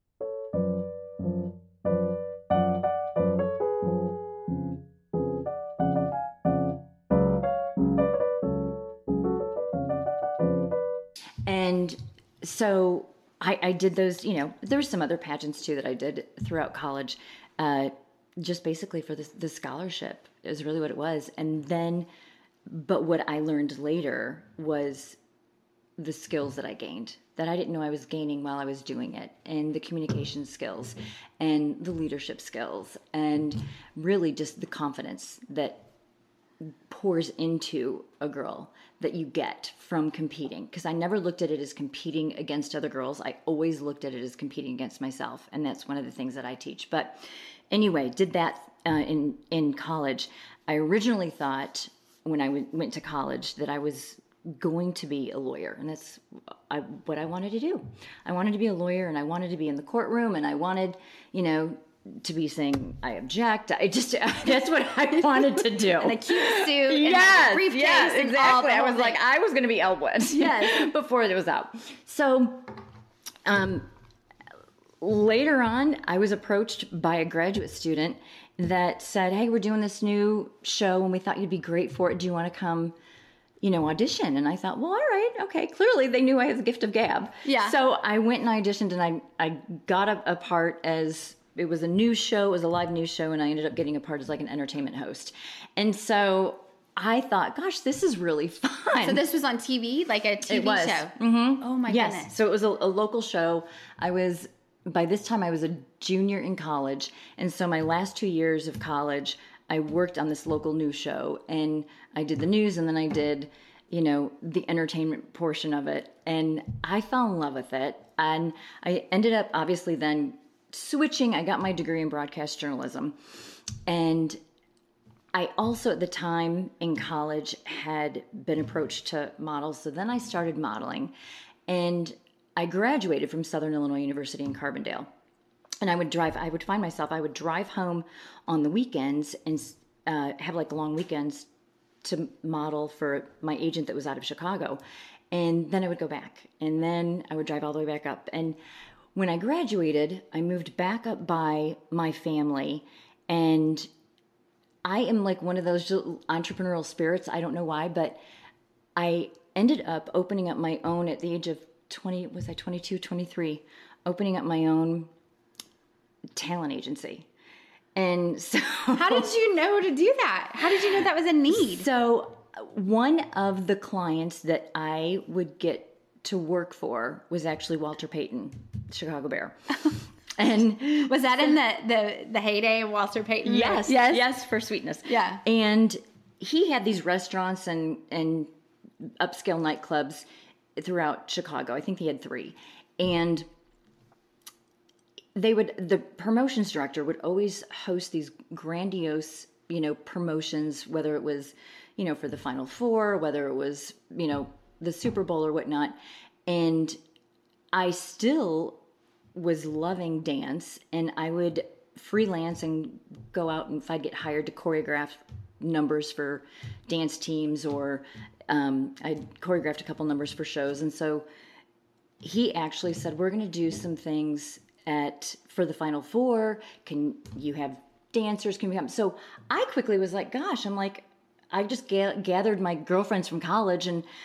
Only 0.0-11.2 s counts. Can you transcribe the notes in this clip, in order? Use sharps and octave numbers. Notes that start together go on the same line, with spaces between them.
A4 C#5
F#2 F3 B4 D5
F#2 F3
F#2 F3 B4 D5
F#2 F3 D5 F#5
D5 F#5
F#2 F3 B4 D5
A4 C#5
G#4 B4
F#2 F3
F2 C#3 F3
F2 C#3 F3 G#4 B4
D5 F#5
F2 C#3 F3 D5 F#5
D5 F#5
F5 G#5
F2 C#3 F3 D5 F#5
C#2 C#3 F#3 B4 D5
C#5 F5
C#2 C#3 F#3
B4 D5
C#5
B4 D5
C#2 C#3 F#3 A4 C#5
C#2 C#3 F#3 G#4
F#4 A4
A4 C#5
B4 D5
F2 C#3 F3 C#5 F5
D5 F#5
D5 F#5
D5 F#5
F2 C#3 F3 B4 D5
B4 D5